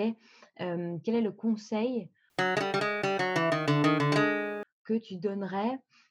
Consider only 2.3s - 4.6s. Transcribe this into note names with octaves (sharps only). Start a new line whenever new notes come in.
F#3
G#3
G3
G3
G#3
G3
F#3
E3
D#3
D3
D#3
D3
G3
G#3